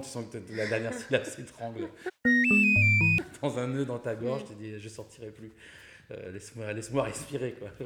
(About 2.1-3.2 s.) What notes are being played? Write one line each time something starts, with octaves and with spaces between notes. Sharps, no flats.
B3 A#6
E7
G#3
D#7
G#2
D7
E3 D#7